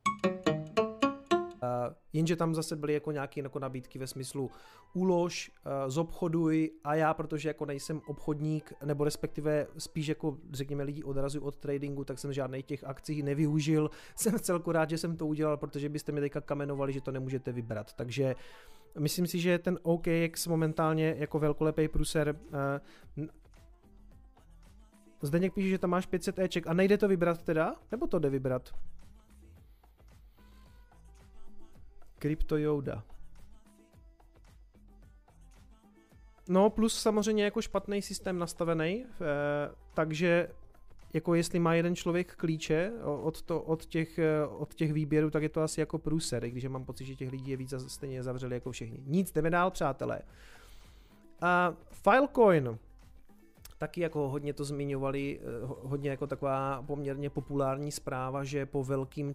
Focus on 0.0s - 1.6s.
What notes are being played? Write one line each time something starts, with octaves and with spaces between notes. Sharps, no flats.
C#6
F#3
D#3
A3
C#4
F4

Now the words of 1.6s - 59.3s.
jenže tam zase byly jako nějaké jako nabídky ve smyslu ulož, uh, zobchoduj a já, protože jako nejsem obchodník, nebo respektive spíš jako řekněme lidi odrazují od tradingu, tak jsem žádnej těch akcí nevyužil. Jsem celku rád, že jsem to udělal, protože byste mi teďka kamenovali, že to nemůžete vybrat. Takže Myslím si, že ten OKX momentálně jako velkolepý pruser uh, Zdeněk píše, že tam máš 500 Eček a nejde to vybrat teda? Nebo to jde vybrat? Crypto Yoda. No plus samozřejmě jako špatný systém nastavený, eh, takže jako jestli má jeden člověk klíče od, to, od, těch, eh, od těch výběrů, tak je to asi jako průser, když mám pocit, že těch lidí je víc stejně zavřeli jako všichni. Nic, jdeme dál, přátelé. A Filecoin, taky jako hodně to zmiňovali, eh, hodně jako taková poměrně populární zpráva, že po velkým